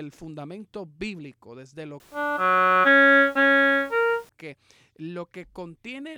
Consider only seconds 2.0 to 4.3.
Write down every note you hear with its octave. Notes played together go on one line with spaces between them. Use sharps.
D4
F#3
C#4
C#4
A#4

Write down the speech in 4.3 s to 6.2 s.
que, lo que contiene